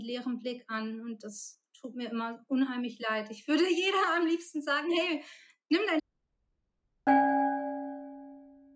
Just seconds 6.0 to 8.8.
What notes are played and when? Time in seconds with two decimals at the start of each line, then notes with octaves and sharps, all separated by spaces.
7.07 C#4 D5 G#5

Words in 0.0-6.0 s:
leerem Blick an. Und das tut mir immer unheimlich leid. Ich würde jeder am liebsten sagen, hey, nimm dein